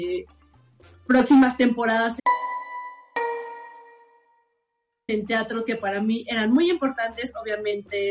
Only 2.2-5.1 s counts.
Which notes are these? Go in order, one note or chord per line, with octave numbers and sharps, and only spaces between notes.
B5
A#4